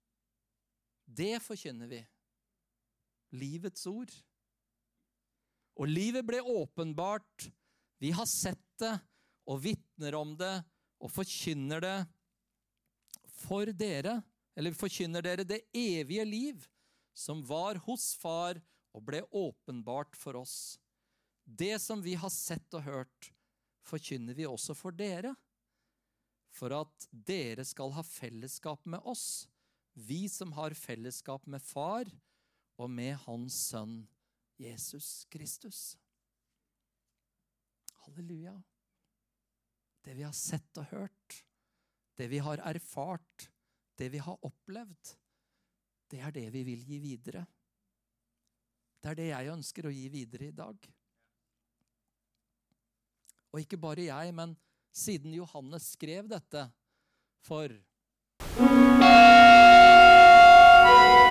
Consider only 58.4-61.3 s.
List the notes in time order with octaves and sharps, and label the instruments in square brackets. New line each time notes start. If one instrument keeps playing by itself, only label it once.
[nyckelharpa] B3 C#4
[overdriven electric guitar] F#4 [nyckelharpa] F5
[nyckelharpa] B4 B5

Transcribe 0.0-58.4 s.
det forkynner vi. Livets ord. Og livet ble åpenbart. Vi har sett det og vitner om det og forkynner det for dere, eller forkynner dere det evige liv som var hos Far og ble åpenbart for oss. Det som vi har sett og hørt, forkynner vi også for dere, for at dere skal ha fellesskap med oss, vi som har fellesskap med Far og med Hans Sønn Jesus Kristus. Halleluja. Det vi har sett og hørt, det vi har erfart, det vi har opplevd, det er det vi vil gi videre. Det er det jeg ønsker å gi videre i dag. Og ikke bare jeg, men siden Johannes skrev dette for